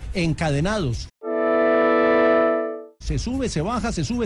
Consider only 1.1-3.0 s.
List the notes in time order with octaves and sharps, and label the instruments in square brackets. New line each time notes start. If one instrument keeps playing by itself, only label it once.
[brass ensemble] B3 E4 A4 D5 E5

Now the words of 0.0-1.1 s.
encadenados.